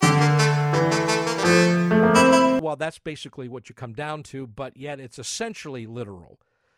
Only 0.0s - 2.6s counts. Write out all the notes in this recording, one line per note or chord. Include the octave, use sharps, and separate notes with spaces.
D3 G4
A#3
A3
E3 G3
A3
A3
A#3
G3
F3 A3
A3
A#3
C4 E4
E4